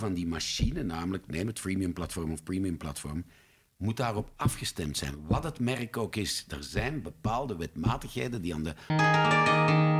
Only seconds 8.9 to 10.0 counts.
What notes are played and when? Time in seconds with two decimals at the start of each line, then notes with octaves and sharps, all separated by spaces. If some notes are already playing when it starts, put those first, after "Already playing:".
Already playing: D#3
8.99 G#4
9.04 D#4
9.14 A#4
9.24 A#3
9.31 D5
9.46 D#3 D#5
9.68 D#3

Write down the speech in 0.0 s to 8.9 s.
van die machine, namelijk neem het freemium platform of premium platform, moet daarop afgestemd zijn. Wat het merk ook is, er zijn bepaalde wetmatigheden die aan de